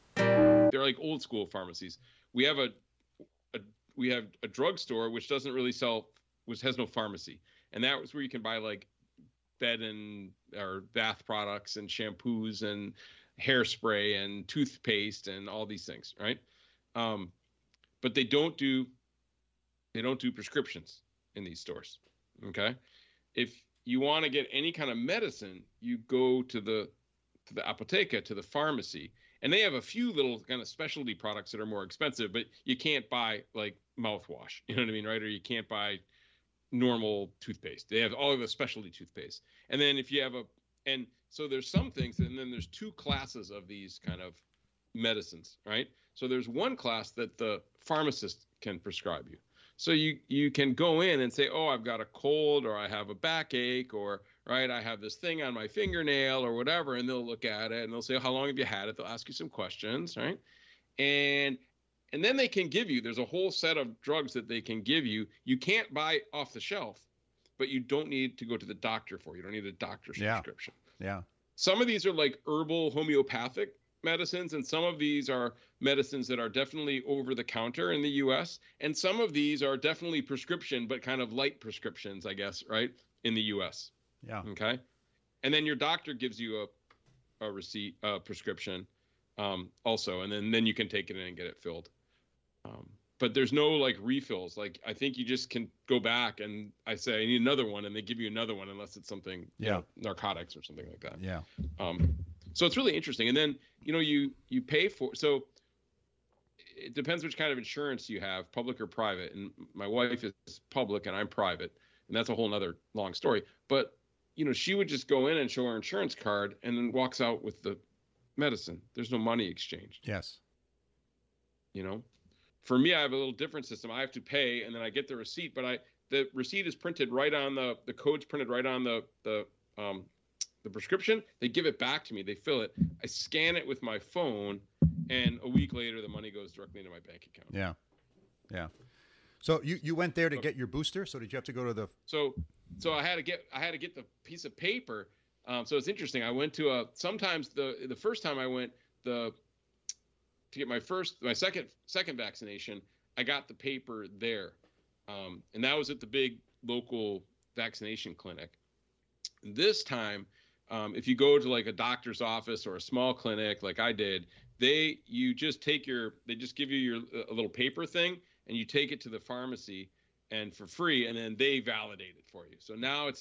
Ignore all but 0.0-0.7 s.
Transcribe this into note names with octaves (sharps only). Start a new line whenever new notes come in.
A#2 G3 C4
D#4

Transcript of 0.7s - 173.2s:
they're like old school pharmacies. We have a, a we have a drugstore which doesn't really sell, which has no pharmacy, and that was where you can buy like bed and or bath products and shampoos and hairspray and toothpaste and all these things, right? Um, but they don't do they don't do prescriptions in these stores. Okay. If you want to get any kind of medicine, you go to the to the apotheca, to the pharmacy, and they have a few little kind of specialty products that are more expensive, but you can't buy like mouthwash, you know what I mean, right? Or you can't buy normal toothpaste. They have all of the specialty toothpaste. And then if you have a and so there's some things, and then there's two classes of these kind of medicines, right? So there's one class that the pharmacist can prescribe you. So you you can go in and say, "Oh, I've got a cold or I have a backache or right, I have this thing on my fingernail or whatever." And they'll look at it and they'll say, "How long have you had it?" They'll ask you some questions, right? And and then they can give you there's a whole set of drugs that they can give you. You can't buy off the shelf, but you don't need to go to the doctor for. You don't need a doctor's Yeah. prescription. Yeah. Some of these are like herbal homeopathic medicines, and some of these are medicines that are definitely over the counter in the US. And some of these are definitely prescription, but kind of light prescriptions, I guess, right? In the US. Yeah. Okay. And then your doctor gives you a, a receipt, a prescription um, also, and then, then you can take it in and get it filled. Um, but there's no like refills. Like I think you just can go back and I say I need another one, and they give you another one unless it's something, you Yeah. know, narcotics or something like that. Yeah. Um, so it's really interesting. And then you know you you pay for so it depends which kind of insurance you have, public or private. And my wife is public and I'm private, and that's a whole nother long story. But you know she would just go in and show her insurance card and then walks out with the medicine. There's no money exchanged. Yes. You know, for me I have a little different system. I have to pay and then I get the receipt, but I the receipt is printed right on the the code's printed right on the the um, the prescription. They give it back to me. They fill it. I scan it with my phone, and a week later, the money goes directly into my bank account. Yeah. Yeah. So you, you went there to get your booster. So did you have to go to the? So, so I had to get I had to get the piece of paper. Um, so it's interesting. I went to a sometimes the the first time I went the to get my first my second second vaccination. I got the paper there, um, and that was at the big local vaccination clinic. This time, um, if you go to like a doctor's office or a small clinic like I did, they you just take your they just give you your a little paper thing and you take it to the pharmacy and for free and then they validate it for you. So now it's